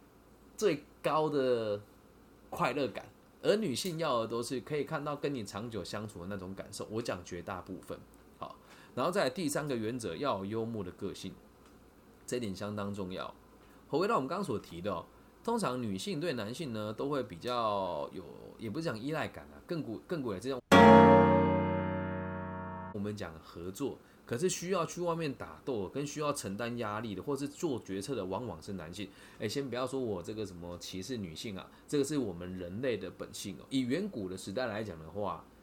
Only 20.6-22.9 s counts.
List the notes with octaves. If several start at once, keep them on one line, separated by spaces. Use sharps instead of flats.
F#2 D#3 A3 A#3 C#4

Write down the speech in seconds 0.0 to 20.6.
最高的快乐感，而女性要的都是可以看到跟你长久相处的那种感受。我讲绝大部分好，然后再第三个原则要有幽默的个性，这点相当重要。回到我们刚刚所提的。通常女性对男性呢都会比较有，也不是讲依赖感啊，更古更古也这样。